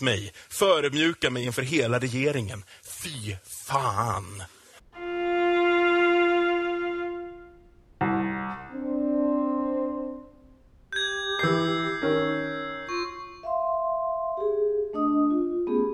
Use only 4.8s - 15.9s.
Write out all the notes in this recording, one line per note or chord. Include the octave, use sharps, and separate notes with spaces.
F4 F5
C2
C4 D4
G4 G6 G#6
E3 E6 G6 C7
D#3 C#4 A#4
F4 C#6
E5 F5 C6
G4 G#4
A3 D4 D#5 D#6
F4
A3 B3 C#4 G4 G#4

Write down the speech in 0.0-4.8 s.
mig. Förödmjukar mig inför hela regeringen. Fy fan!